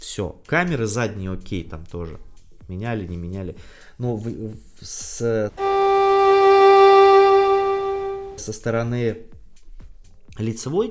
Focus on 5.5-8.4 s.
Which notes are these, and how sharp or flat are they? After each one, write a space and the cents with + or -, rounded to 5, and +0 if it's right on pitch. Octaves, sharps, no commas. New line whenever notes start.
G4 +0